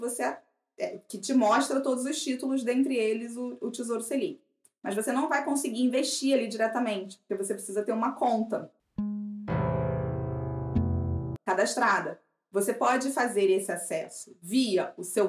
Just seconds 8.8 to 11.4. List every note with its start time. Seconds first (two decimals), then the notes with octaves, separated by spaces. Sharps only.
8.98 G#3
9.48 A1 E2 C3
10.75 F2 A3 B3